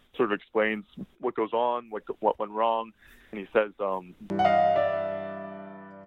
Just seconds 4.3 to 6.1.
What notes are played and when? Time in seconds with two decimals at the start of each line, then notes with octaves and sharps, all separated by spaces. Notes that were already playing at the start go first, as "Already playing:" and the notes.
Already playing: G2 E3
4.39 F#5
4.45 D#5 F5
4.76 D5 E5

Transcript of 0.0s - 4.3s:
sort of explains what goes on, what what went wrong, and he says um,